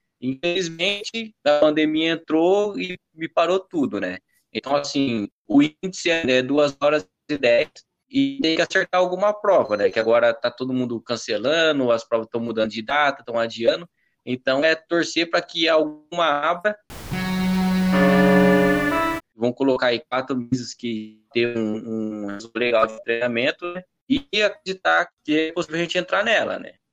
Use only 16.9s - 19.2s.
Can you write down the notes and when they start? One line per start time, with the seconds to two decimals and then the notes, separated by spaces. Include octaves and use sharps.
17.13 F#3
17.93 C#3 D4
18.91 E4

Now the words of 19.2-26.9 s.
Vão colocar aí quatro meses que tem um, um legal de treinamento, né? E acreditar que é possível a gente entrar nela, né?